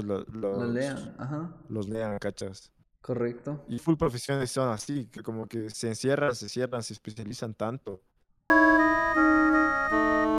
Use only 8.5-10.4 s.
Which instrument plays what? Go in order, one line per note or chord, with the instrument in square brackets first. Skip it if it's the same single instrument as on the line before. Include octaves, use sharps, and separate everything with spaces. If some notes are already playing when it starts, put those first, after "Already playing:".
Already playing: [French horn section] D#4 [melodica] E4 C#5
[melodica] D#5
[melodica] C#4 [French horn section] D#4
[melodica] D#5
[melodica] A3 [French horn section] D#4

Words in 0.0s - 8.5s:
lo- Lo los, lean. Ajá. los lean, ¿cachas? Correcto. Y full profesiones son así, que como que se encierran, se cierran, se especializan tanto